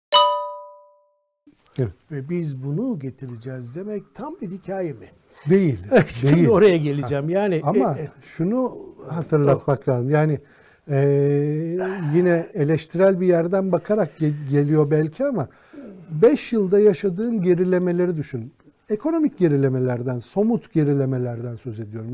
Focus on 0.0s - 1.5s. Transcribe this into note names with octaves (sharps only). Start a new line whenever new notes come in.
D5 B5 D#6